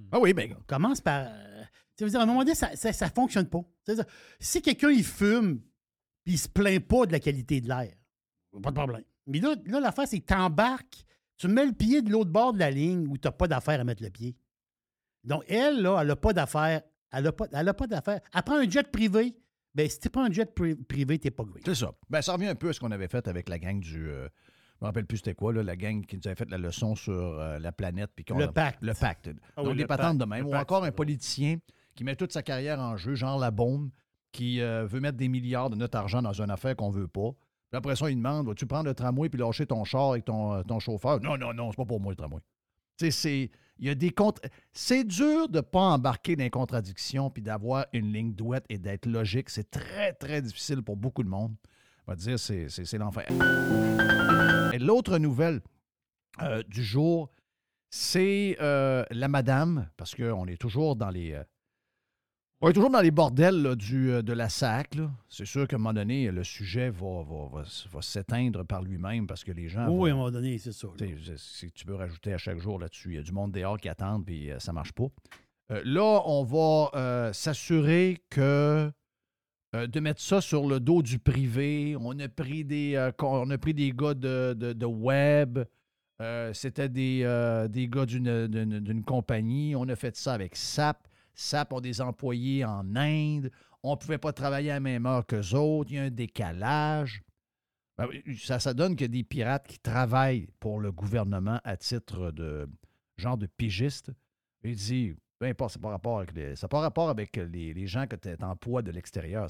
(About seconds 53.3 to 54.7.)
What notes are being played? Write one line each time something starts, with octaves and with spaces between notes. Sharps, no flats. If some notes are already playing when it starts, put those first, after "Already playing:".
Already playing: C3 F3
F#6
A2 E3
G6
G6
F6
A2 E3 E6
F#6
G6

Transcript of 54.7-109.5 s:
Et l'autre nouvelle euh, du jour, c'est euh, la madame, parce qu'on est toujours dans les. euh, on est toujours dans les bordels là, du, de la SAC. C'est sûr qu'à un moment donné, le sujet va, va, va, va s'éteindre par lui-même parce que les gens. oui, à un moment donné, c'est ça. là. tu peux rajouter à chaque jour là-dessus. Il y a du monde dehors qui attend, puis ça marche pas. Là, on va s'assurer que euh, de mettre ça sur le dos du privé. On a pris des, euh, con- on a pris des gars de, de- de web. Euh, C'était des, euh, gars d'une- compagnie. On a fait ça avec SAP. SAP ont des employés en Inde. On ne pouvait pas travailler à la même heure qu'eux autres. Il y a un décalage. Ben ça, ça donne que des pirates qui travaillent pour le gouvernement à titre de genre de pigiste, il dit, peu importe, ça n'a pas rapport avec les, pas rapport avec les, les gens de l'extérieur.